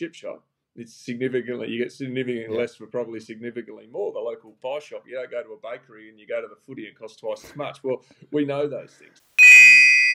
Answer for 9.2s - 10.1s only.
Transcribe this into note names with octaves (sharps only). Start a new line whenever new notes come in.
B6 C7 D7 D#7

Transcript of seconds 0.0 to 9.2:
chip shop. It's significantly you get significantly less for probably significantly more. The local pie shop, you don't go to a bakery and you go to the footy and it costs twice as much. Well, we know those things.